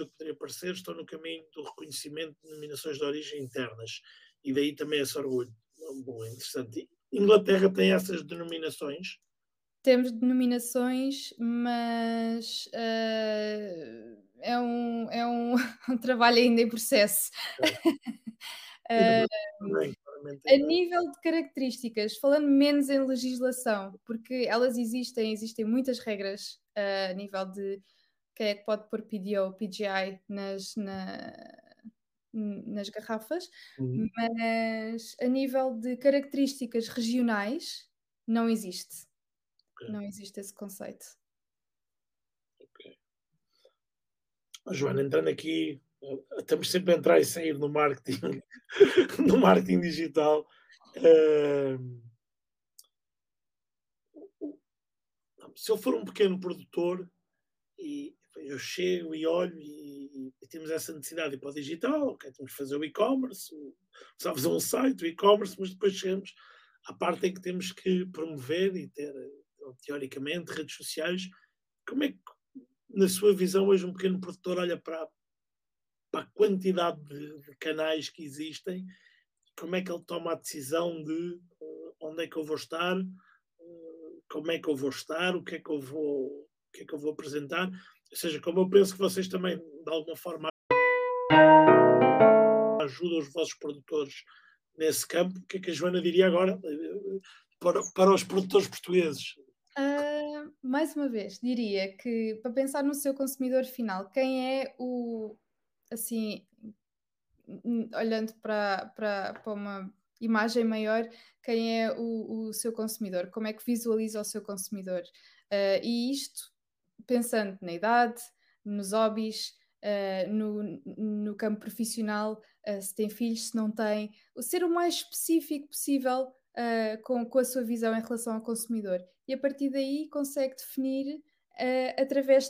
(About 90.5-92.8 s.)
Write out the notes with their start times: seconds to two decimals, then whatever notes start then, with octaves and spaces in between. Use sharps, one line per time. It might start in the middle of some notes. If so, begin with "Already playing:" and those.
90.71 B4
91.30 D#3 D#4 A#5
91.67 B2 A3 D#5
92.01 C4
92.20 A3 C#4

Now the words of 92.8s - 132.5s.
ajudam os vossos produtores nesse campo, o que é que a Joana diria agora para, para os produtores portugueses? Uh, mais uma vez, diria que para pensar no seu consumidor final, quem é o assim olhando para, para, para uma imagem maior, quem é o, o seu consumidor, como é que visualiza o seu consumidor. Uh, e isto pensando na idade, nos hobbies, uh, no, no campo profissional, uh, se tem filhos, se não tem, ser o mais específico possível com, com a sua visão em relação ao consumidor. E a partir daí consegue definir através